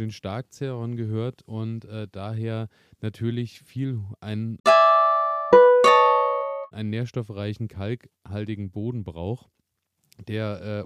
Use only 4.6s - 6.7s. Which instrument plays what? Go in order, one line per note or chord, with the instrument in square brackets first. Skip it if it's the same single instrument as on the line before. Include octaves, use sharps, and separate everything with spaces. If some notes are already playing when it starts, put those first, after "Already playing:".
[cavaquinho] D5 E5 G#5
[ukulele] B4
[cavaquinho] C#5 D#5 A5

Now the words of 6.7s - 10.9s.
einen nährstoffreichen, kalkhaltigen Boden braucht, der